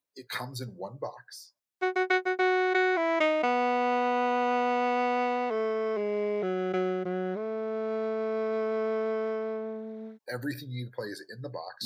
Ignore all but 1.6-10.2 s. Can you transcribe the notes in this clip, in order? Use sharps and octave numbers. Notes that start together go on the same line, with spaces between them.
F#4
F#4
F#4
F#4
F#4
F#4
E4
D#4
B3
A3
G#3
F#3
F#3
F#3
A3